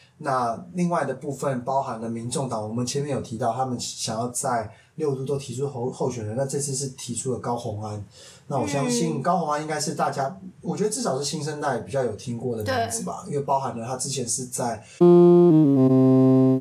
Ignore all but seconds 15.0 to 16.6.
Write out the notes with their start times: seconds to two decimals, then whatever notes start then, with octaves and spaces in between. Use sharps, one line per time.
15.01 F3
15.51 D#3
15.65 C#3
15.77 C3
15.89 C3